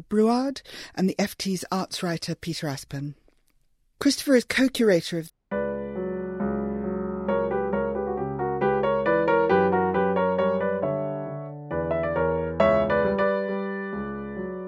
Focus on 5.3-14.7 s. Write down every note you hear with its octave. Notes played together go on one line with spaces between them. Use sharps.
C#2 B4 D5
F#3
C#2
F#3
C#2 A#4 C#5
G4 B4
C#2 A#4 C#5
G4 B4
F#4
C#3 G4
F#4 A#4
C#2 G4 B4
A#4 C#5
E3 B4 D5
A#4 C#5
F#2 G4 B4
F#4 A#4
F#2 G4 B4
A#4 C#5
G3 A#4 C#5
B4 D5
D3 C#5 E5
D3
E2 B4 D5
E5
D5
E2 A#4 C#5
C#2 C#5 E5
B4 D5
G3
B4 D5
G3
C#2
F#3